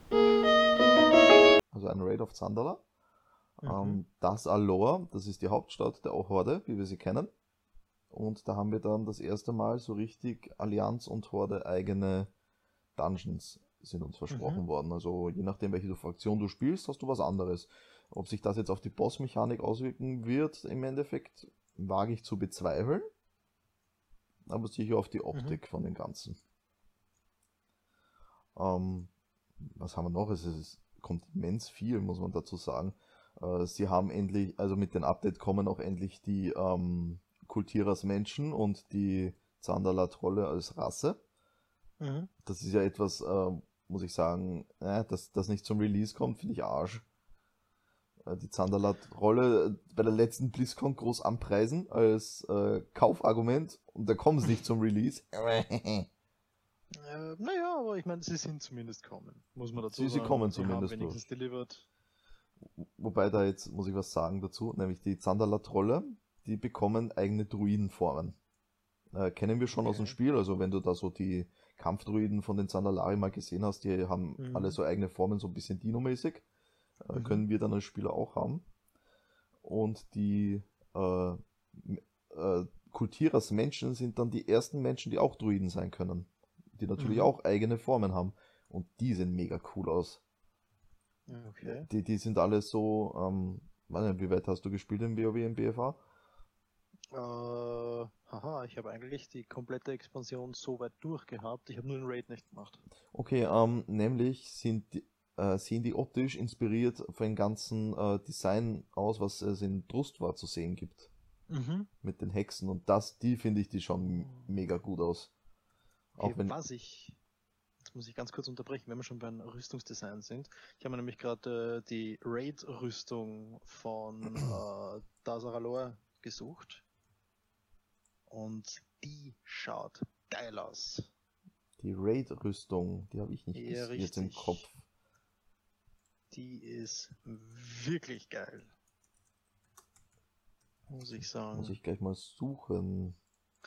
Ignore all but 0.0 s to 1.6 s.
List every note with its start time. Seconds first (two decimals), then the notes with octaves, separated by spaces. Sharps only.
0.12 A#3 G#4
0.46 D#5
0.79 B3 D#5
0.96 D#4
1.13 E4 C#5
1.30 G#4